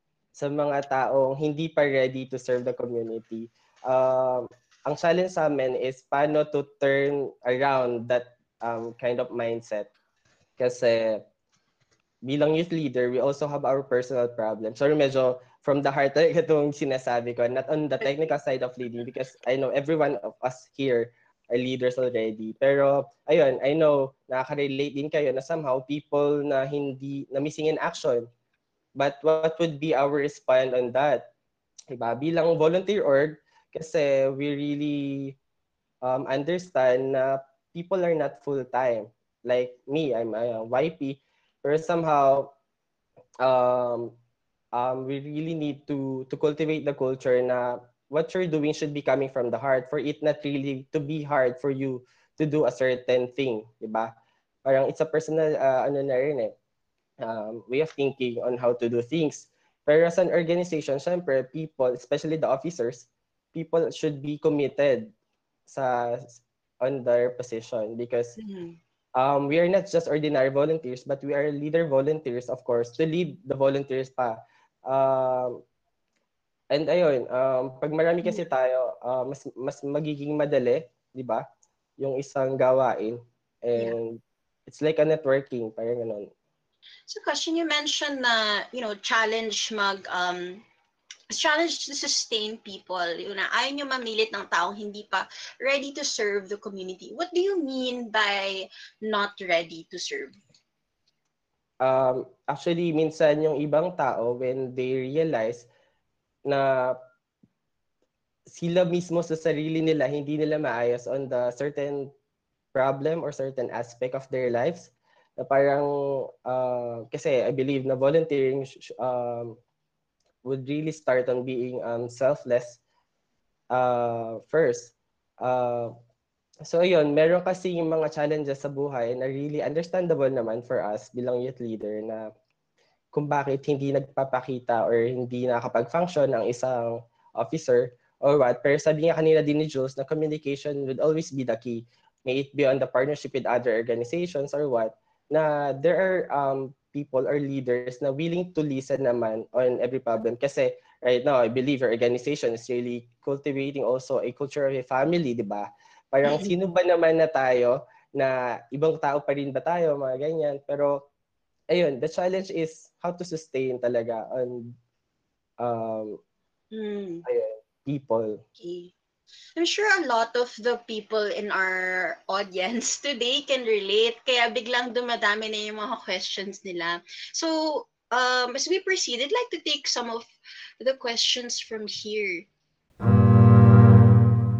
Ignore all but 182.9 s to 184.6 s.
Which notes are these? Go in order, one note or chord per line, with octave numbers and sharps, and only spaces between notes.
G2 A#2